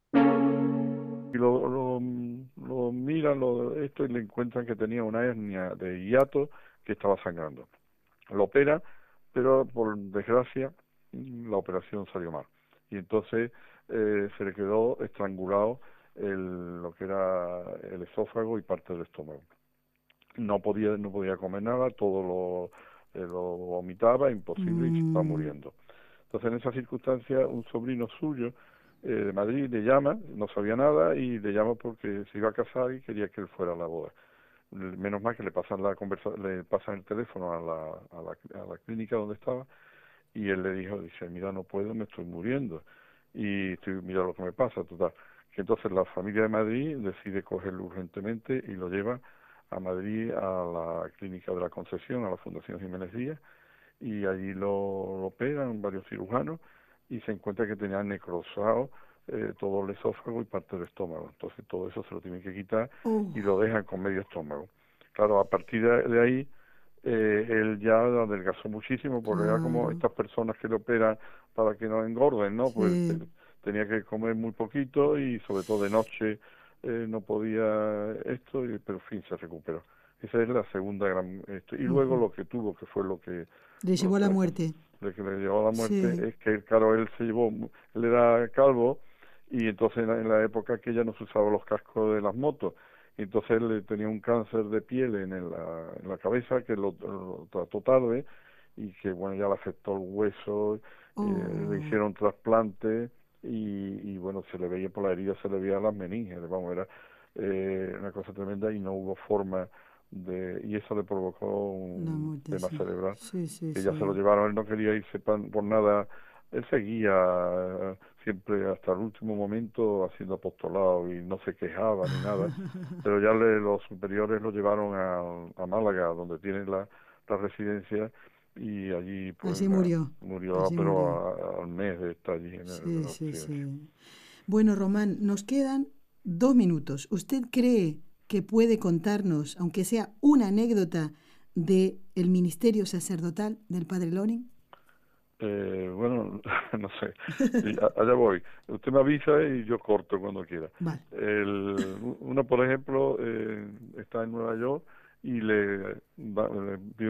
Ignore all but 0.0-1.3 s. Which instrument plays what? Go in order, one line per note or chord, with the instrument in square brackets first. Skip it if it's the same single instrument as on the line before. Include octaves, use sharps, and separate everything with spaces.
[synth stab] C#3 A#3 C#4 A4